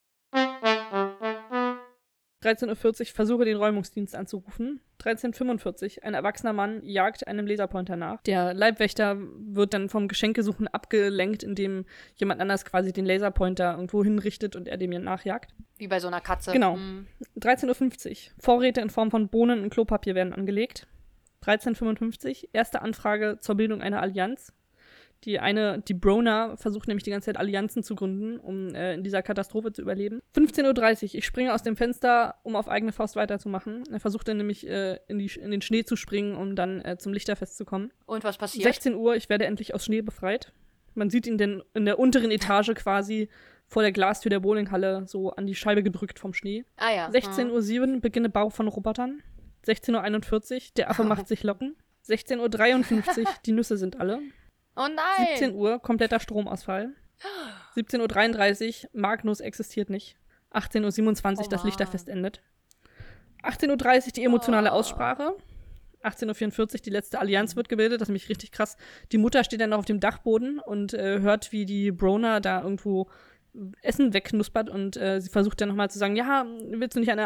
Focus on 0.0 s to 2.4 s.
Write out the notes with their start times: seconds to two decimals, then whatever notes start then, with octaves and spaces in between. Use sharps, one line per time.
0.34 C4
0.64 A3
0.93 G3
1.22 A3
1.52 B3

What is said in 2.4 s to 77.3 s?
13.40 Uhr, versuche den Räumungsdienst anzurufen. 13.45 Uhr, ein erwachsener Mann jagt einem Laserpointer nach. Der Leibwächter wird dann vom Geschenkesuchen abgelenkt, indem jemand anders quasi den Laserpointer irgendwo hinrichtet und er dem nachjagt. Wie bei so einer Katze. Genau. Hm. 13.50 Uhr. Vorräte in Form von Bohnen und Klopapier werden angelegt. 13.55 Uhr. Erste Anfrage zur Bildung einer Allianz. Die eine, die Brona, versucht nämlich die ganze Zeit Allianzen zu gründen, um äh, in dieser Katastrophe zu überleben. 15.30 Uhr, ich springe aus dem Fenster, um auf eigene Faust weiterzumachen. Er versucht dann nämlich äh, in, die, in den Schnee zu springen, um dann äh, zum Lichterfest zu kommen. Und was passiert? 16 Uhr, ich werde endlich aus Schnee befreit. Man sieht ihn denn in der unteren Etage quasi vor der Glastür der Bowlinghalle so an die Scheibe gedrückt vom Schnee. Ah ja. 16.07 Uhr, beginne Bau von Robotern. 16.41 Uhr, der Affe macht sich Locken. 16.53 Uhr, die Nüsse sind alle. Oh nein! 17 Uhr, kompletter Stromausfall. 17.33 Uhr, Magnus existiert nicht. 18.27 Uhr, Oh das. Lichterfest endet. 18.30 Uhr, die emotionale Oh. Aussprache. 18.44 Uhr, die letzte Allianz wird gebildet. Das ist nämlich richtig krass. Die Mutter steht dann noch auf dem Dachboden und äh, hört, wie die Brona da irgendwo Essen wegknuspert und äh, sie versucht dann nochmal zu sagen, ja, willst du nicht eine